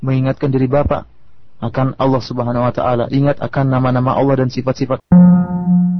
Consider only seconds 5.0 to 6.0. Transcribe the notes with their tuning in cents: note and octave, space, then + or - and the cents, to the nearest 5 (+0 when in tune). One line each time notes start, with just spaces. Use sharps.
F3 +35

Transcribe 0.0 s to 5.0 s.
mengingatkan diri Bapak akan Allah Subhanahu wa taala, ingat akan nama-nama Allah dan sifat-sifat